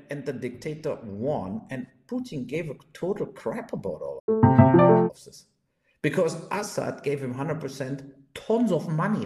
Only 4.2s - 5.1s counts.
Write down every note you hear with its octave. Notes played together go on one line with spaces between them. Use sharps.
A3
C3
C3 E5
F3 D5
A3